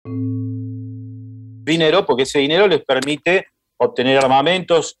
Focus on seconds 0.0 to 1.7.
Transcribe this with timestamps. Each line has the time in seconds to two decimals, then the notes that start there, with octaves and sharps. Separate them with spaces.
0.05 A2 C4